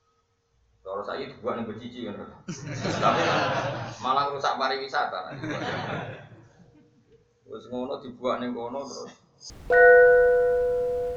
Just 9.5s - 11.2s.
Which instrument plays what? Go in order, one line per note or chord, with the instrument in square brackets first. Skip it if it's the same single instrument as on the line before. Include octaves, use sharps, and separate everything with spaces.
[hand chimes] B4 F5 F#6 A#6